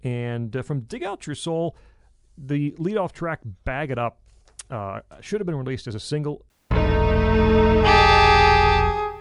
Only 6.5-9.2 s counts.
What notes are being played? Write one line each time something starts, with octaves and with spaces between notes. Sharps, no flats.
E1 A#1 A3 D#4
G4 G#4 A5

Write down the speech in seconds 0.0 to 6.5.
And uh, from Dig Out Your Soul, the leadoff track "Bag It Up" uh, should have been released as a single.